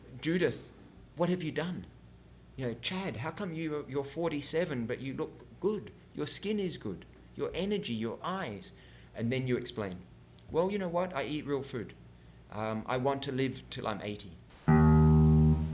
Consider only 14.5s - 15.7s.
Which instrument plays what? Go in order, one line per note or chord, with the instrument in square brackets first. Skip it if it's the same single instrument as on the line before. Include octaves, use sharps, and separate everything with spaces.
[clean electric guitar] D#2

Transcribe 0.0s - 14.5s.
Judith, what have you done? You know, Chad, how come you you're 47 but you look good? Your skin is good. Your energy, your eyes, and then you explain. Well, you know what? I eat real food. Um, I want to live till I'm 80,